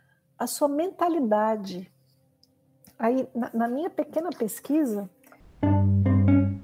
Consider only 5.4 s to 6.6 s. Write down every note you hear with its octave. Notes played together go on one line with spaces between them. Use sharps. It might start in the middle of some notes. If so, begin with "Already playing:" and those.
G2 D4
G2 C4
C#4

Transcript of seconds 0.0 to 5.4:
a sua mentalidade. Aí, na, na minha pequena pesquisa,